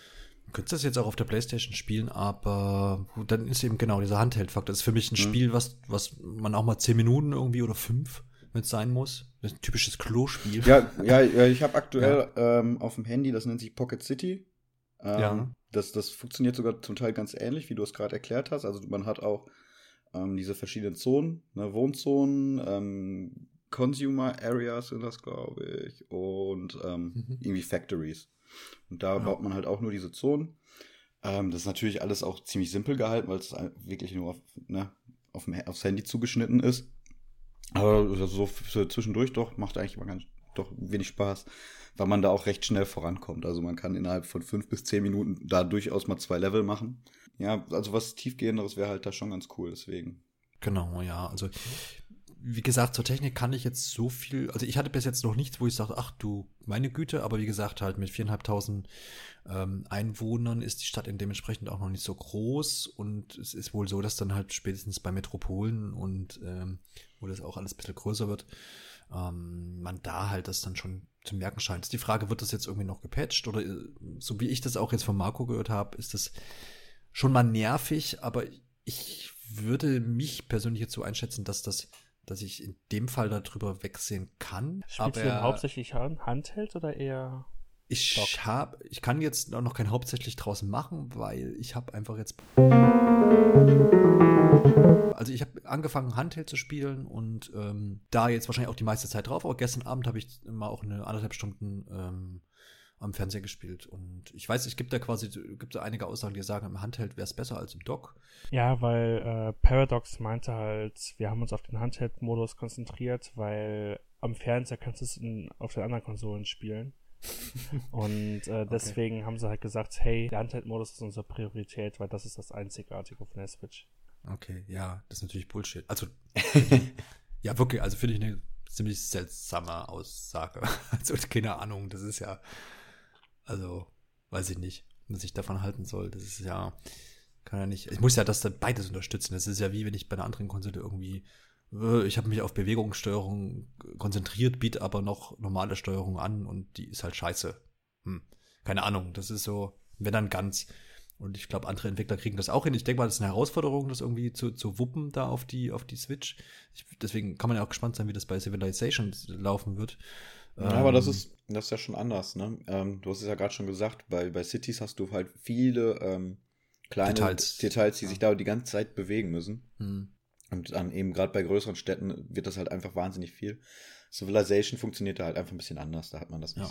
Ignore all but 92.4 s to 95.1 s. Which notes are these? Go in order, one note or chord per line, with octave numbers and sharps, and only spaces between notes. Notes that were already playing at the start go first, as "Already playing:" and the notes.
C3 C4
A#3
B3
A#3
G#3
A3
C#3 G#3
A3
G#3
F#3
E3
E3
D#3
D3 A3
C#3
A3
D3 G#3
F3
E3